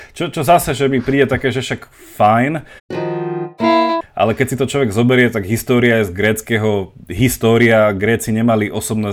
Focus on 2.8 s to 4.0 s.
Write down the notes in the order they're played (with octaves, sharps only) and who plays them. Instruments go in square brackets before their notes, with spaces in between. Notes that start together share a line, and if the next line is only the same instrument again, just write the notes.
[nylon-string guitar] D#3 F3 F#4
[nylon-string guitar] A#3 F5 [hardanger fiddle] E4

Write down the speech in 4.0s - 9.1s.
ale keď si to človek zoberie, tak história je z gréckého história, Gréci nemali osobné